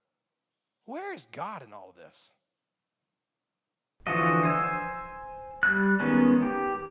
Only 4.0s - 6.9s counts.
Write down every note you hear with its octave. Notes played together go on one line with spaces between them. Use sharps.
D3 E3 F3 F#4 D#5
C5 G#5 E6
G3 F#6
D#3 G#3 B3 C#4
G4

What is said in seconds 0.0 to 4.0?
where is God in all of this?